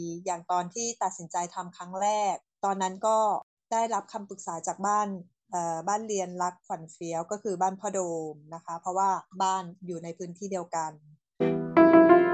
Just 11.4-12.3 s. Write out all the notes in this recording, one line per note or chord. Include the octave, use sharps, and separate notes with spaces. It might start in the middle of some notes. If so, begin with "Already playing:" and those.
Already playing: E3 G3 B3
E4
E4
F4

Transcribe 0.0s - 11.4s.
อย่างตอนที่ตัดสินใจทำครั้งแรก ตอนนั้นก็ได้รับคำปรึกษาจากบ้านบ้านเรียนรักขวัญเฟี้ยวก็คือบ้านพ่อโดมนะคะ เพราะว่าบ้านอยู่ในพื้นที่เดียวกัน